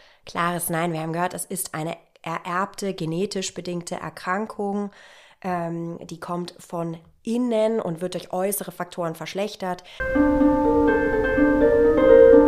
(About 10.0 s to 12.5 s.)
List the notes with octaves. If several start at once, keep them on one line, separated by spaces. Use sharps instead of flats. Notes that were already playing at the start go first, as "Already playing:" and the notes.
Already playing: C5
D4
D4
A#4
A4 C5
A4
C5
D4
A#4 D5
D#4
C5
A#4
D4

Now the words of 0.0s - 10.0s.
Klares Nein. Wir haben gehört, es ist eine ererbte, genetisch bedingte Erkrankung. Ähm, die kommt von innen und wird durch äußere Faktoren verschlechtert.